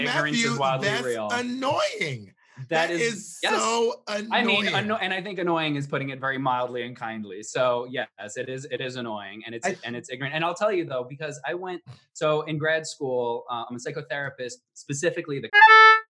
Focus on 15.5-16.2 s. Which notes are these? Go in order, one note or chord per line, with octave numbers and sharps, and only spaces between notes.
G#4
A5
A4